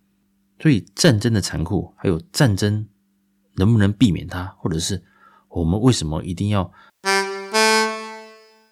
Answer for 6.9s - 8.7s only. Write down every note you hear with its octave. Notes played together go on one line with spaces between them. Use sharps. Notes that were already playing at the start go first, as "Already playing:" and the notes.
G3
A3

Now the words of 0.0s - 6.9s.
所以战争的残酷，还有战争能不能避免它，或者是我们为什么一定要